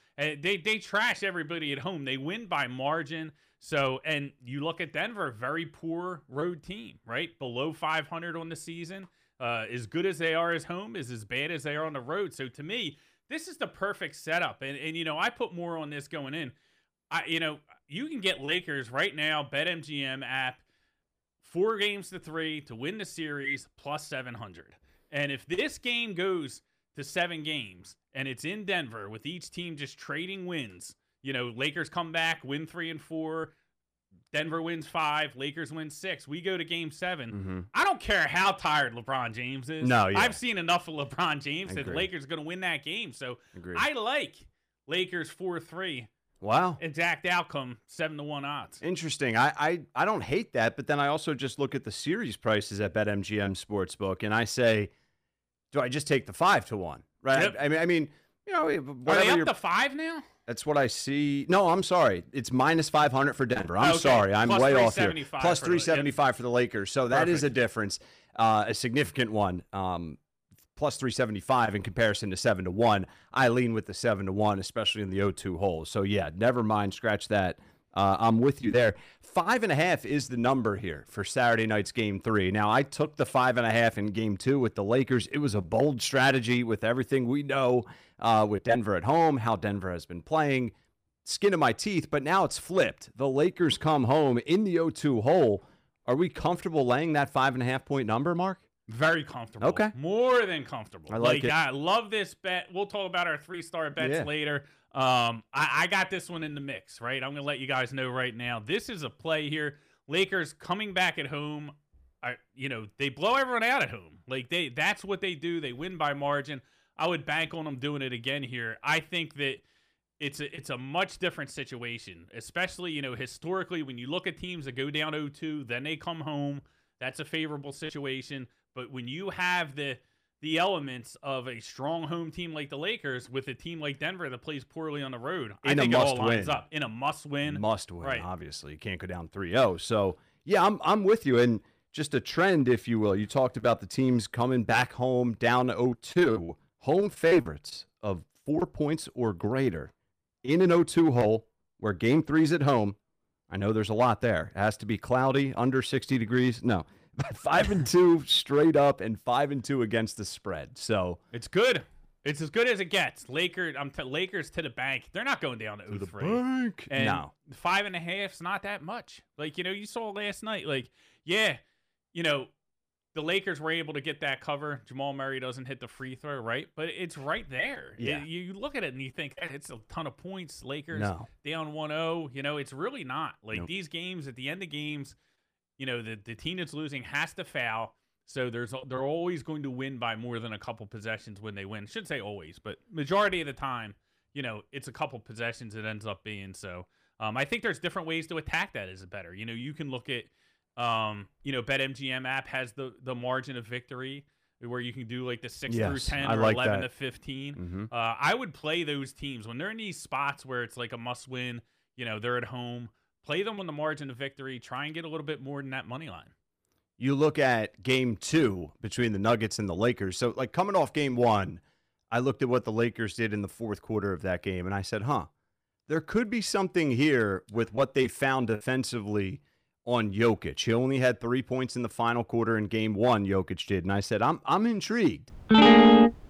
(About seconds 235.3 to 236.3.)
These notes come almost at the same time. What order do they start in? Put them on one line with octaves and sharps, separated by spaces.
A3 A4 D4 G#4 A#3